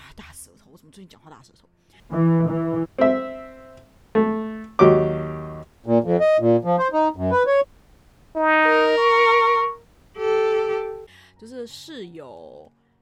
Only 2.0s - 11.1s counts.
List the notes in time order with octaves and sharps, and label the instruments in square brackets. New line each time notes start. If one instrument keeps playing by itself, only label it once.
[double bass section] E3
E3
[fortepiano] C4 E5
A3
D#2 F#3 G4 D6
[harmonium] A#2
F2
D#5
A#2
F3
C5
D#4
F#2
B4
C#5
[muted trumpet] D#4
[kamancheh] A#4
[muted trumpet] C#6
[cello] G4 A4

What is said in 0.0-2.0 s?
大舌头，我怎么最近讲话大舌头？